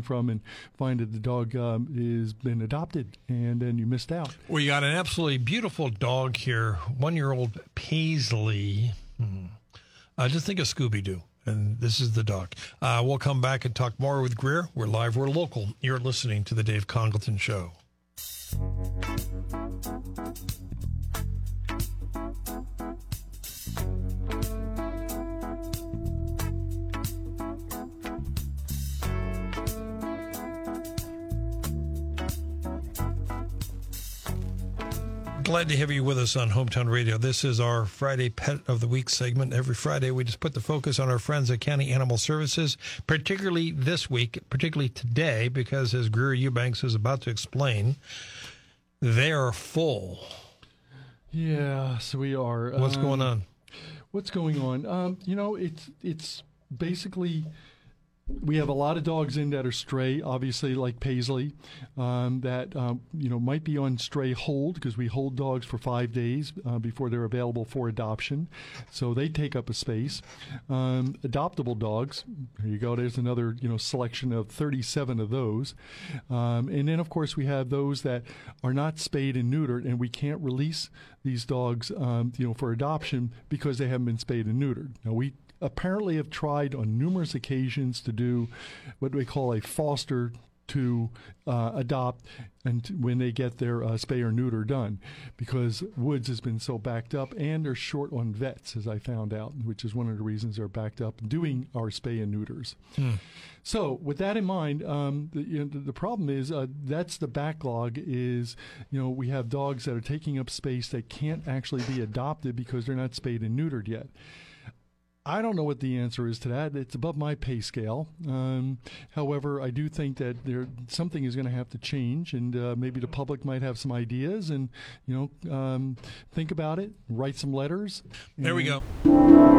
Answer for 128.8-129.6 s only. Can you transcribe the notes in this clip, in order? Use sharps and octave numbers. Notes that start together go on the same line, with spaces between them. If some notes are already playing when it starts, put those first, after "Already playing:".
C#3 E3 A3 C4 D4 E4
D4 E4